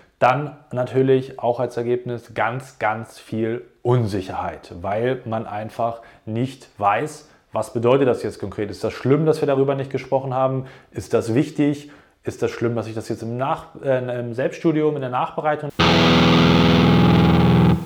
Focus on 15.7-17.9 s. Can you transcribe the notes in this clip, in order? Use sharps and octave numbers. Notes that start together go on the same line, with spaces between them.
B1 E2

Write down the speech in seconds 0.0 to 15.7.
dann natürlich auch als Ergebnis ganz, ganz viel Unsicherheit, weil man einfach nicht weiß, was bedeutet das jetzt konkret? Ist das schlimm, dass wir darüber nicht gesprochen haben? Ist das wichtig? Ist das schlimm, dass ich das jetzt im, Nach äh, im Selbststudium, in der Nachbereitung